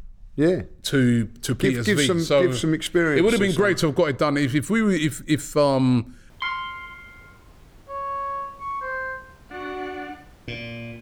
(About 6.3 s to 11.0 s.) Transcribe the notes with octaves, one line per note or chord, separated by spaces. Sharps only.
C6 F6 C7 C#7
C#5
C#6
C5
D4 F#4 F#5
A#2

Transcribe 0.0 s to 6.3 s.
Yeah. to to Give- PSV. give some- so give some experience It would have been great to have got it done. If if we were, if if um